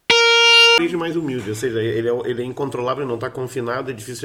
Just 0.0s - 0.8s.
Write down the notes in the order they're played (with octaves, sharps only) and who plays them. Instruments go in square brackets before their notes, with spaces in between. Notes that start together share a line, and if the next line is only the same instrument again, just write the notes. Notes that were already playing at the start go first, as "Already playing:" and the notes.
[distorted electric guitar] A#4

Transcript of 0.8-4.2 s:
origem mais humilde, ou seja, ele é, ele é incontrolável, não está confinado, é difícil